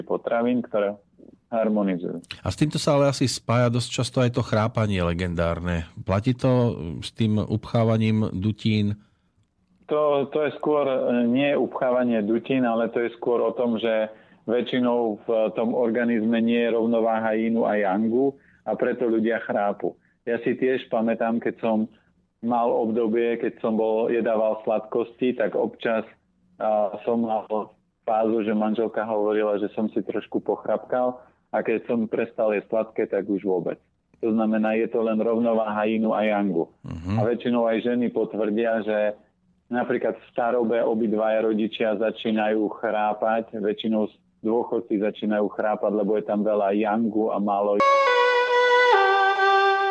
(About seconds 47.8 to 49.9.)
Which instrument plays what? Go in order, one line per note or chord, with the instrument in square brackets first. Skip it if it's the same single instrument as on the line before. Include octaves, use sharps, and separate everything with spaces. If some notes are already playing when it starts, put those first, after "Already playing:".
Already playing: [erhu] C#5
B4
B4
G4
G4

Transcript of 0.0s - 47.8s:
potravín, ktoré harmonizujú. A s týmto sa ale asi spája dosť často aj to chrápanie legendárne. Platí to s tým upchávaním dutín? To, to je skôr e, nie upchávanie dutín, ale to je skôr o tom, že väčšinou v tom organizme nie je rovnováha inu a yangu a preto ľudia chrápu. Ja si tiež pamätám, keď som mal obdobie, keď som bol jedával sladkosti, tak občas a, som mal fázu, že manželka hovorila, že som si trošku pochrapkal a keď som prestal jesť sladké, tak už vôbec. To znamená, je to len rovnováha inu a yangu. Uh-huh. A väčšinou aj ženy potvrdia, že napríklad v starobe obidvaja rodičia začínajú chrápať, väčšinou dôchodci začínajú chrápať, lebo je tam veľa yangu a málo